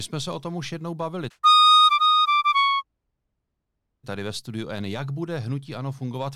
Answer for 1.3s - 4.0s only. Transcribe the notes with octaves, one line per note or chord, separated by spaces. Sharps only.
D#6
D6
D#6
D6
D6
C#6